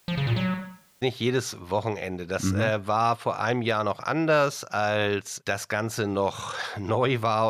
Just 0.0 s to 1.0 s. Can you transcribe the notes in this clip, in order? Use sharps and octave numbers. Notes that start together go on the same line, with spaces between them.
F3
C#3
A#2
F#3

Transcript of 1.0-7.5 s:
nicht jedes Wochenende. Das mhm. äh, war vor einem Jahr noch anders, als das Ganze noch neu war